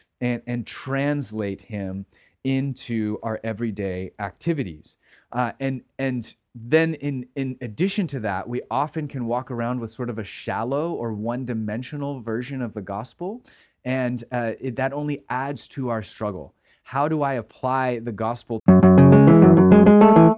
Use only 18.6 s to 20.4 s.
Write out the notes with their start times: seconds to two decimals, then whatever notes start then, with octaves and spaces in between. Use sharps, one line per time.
18.68 F#2
18.83 F#2
18.98 C#3
19.12 G#3
19.27 E3
19.42 F#2
19.57 F#2
19.72 G#3
19.86 G#3
20.01 A3
20.16 E3